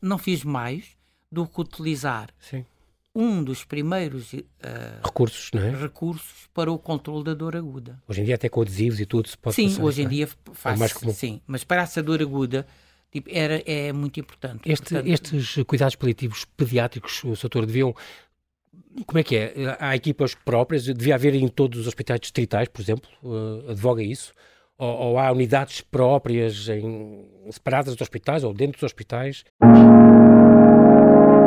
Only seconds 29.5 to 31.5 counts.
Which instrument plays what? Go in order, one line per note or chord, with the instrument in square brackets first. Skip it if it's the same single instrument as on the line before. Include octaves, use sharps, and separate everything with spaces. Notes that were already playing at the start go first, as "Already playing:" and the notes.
[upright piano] A#2 [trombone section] D#3 G#3 C#4 F4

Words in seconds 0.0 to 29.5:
Não fiz mais do que utilizar sim. Um dos primeiros uh, recursos, não é? recursos para o controle da dor aguda. Hoje em dia até com adesivos e tudo se pode Sim, passar, hoje em é? dia faz, é sim, mas para essa dor aguda tipo, era, é muito importante. Este, Portanto, estes cuidados paliativos pediátricos, o doutor, deviam como é que é? Há equipas próprias? Devia haver em todos os hospitais distritais, por exemplo? Uh, advoga isso? Ou, ou, há unidades próprias em, separadas dos hospitais ou dentro dos hospitais?